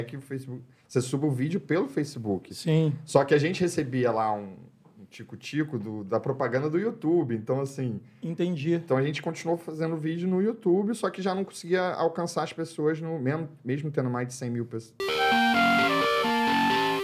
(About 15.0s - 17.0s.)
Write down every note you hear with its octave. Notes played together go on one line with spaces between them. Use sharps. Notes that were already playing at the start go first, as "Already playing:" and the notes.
Already playing: G4
A#4
G5
A#3
C#4 F5
G4
D5
A#4
A#3 A5
C#4
G4